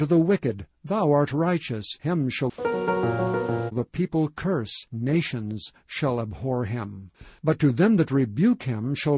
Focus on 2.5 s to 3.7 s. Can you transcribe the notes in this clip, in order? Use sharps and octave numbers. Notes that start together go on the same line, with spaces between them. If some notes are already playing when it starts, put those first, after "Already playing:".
B3
A#4
F#3
F#3 A#4
A#2
F#3
B3 A#4
A#2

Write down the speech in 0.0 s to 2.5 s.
the wicked, Thou art righteous, him shall